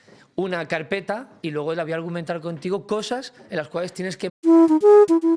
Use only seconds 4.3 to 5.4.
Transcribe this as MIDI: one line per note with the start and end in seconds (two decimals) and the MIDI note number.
4.45 4.67 64
4.69 4.77 63
4.82 5.03 68
5.09 5.17 64
5.22 5.34 64